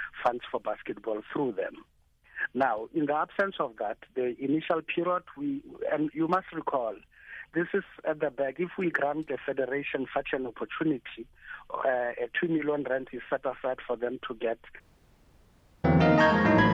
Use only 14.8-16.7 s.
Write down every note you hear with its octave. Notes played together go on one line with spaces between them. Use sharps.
E2 D3 E3 F#3 A#3 C4
A#3 D#4 A#4 D#5 F5
D#5 A5 A#5 C#6 G6 G#6
F3 G#3
A2 F#3 A#3 D#4
A1 B5 G#6